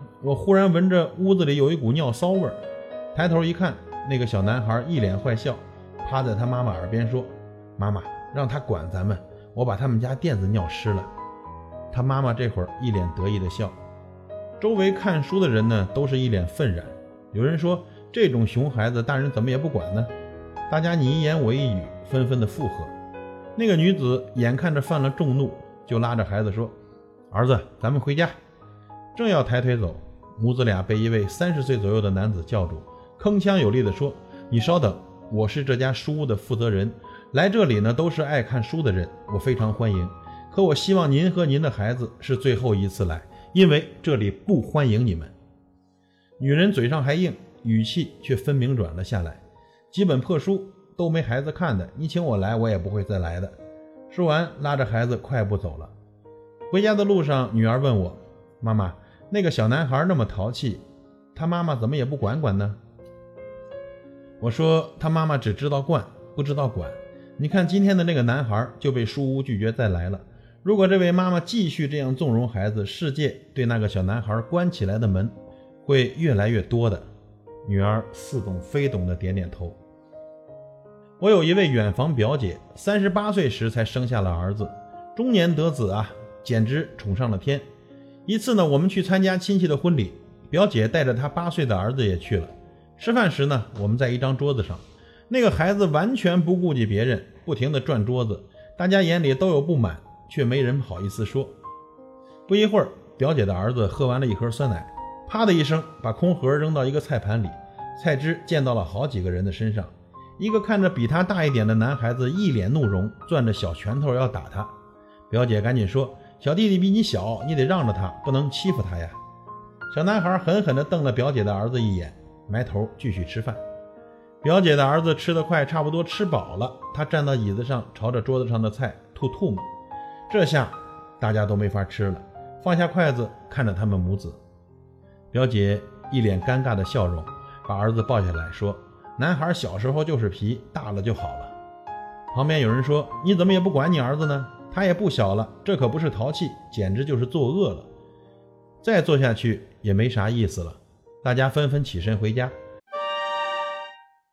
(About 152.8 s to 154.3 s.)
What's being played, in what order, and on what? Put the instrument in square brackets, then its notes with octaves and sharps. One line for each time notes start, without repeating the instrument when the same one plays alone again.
[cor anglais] D5 [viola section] G5 A#5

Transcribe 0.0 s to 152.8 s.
我忽然闻着屋子里有一股尿骚味儿，抬头一看，那个小男孩一脸坏笑，趴在他妈妈耳边说：“妈妈，让他管咱们，我把他们家垫子尿湿了。”他妈妈这会儿一脸得意的笑，周围看书的人呢都是一脸愤然。有人说：“这种熊孩子，大人怎么也不管呢？”大家你一言我一语，纷纷的附和。那个女子眼看着犯了众怒，就拉着孩子说：“儿子，咱们回家。”正要抬腿走。母子俩被一位三十岁左右的男子叫住，铿锵有力地说：“你稍等，我是这家书屋的负责人，来这里呢都是爱看书的人，我非常欢迎。可我希望您和您的孩子是最后一次来，因为这里不欢迎你们。”女人嘴上还硬，语气却分明软了下来。几本破书都没孩子看的，你请我来，我也不会再来的。说完，拉着孩子快步走了。回家的路上，女儿问我：“妈妈。”那个小男孩那么淘气，他妈妈怎么也不管管呢？我说他妈妈只知道惯，不知道管。你看今天的那个男孩就被书屋拒绝再来了。如果这位妈妈继续这样纵容孩子，世界对那个小男孩关起来的门会越来越多的。女儿似懂非懂的点点头。我有一位远房表姐，三十八岁时才生下了儿子，中年得子啊，简直宠上了天。一次呢，我们去参加亲戚的婚礼，表姐带着她八岁的儿子也去了。吃饭时呢，我们在一张桌子上，那个孩子完全不顾及别人，不停地转桌子，大家眼里都有不满，却没人好意思说。不一会儿，表姐的儿子喝完了一盒酸奶，啪的一声把空盒扔到一个菜盘里，菜汁溅到了好几个人的身上。一个看着比他大一点的男孩子一脸怒容，攥着小拳头要打他，表姐赶紧说。小弟弟比你小，你得让着他，不能欺负他呀！小男孩狠狠地瞪了表姐的儿子一眼，埋头继续吃饭。表姐的儿子吃得快，差不多吃饱了，他站到椅子上，朝着桌子上的菜吐吐沫。这下大家都没法吃了，放下筷子看着他们母子。表姐一脸尴尬的笑容，把儿子抱下来说：“男孩小时候就是皮，大了就好了。”旁边有人说：“你怎么也不管你儿子呢？”他也不小了，这可不是淘气，简直就是作恶了。再做下去也没啥意思了，大家纷纷起身回家。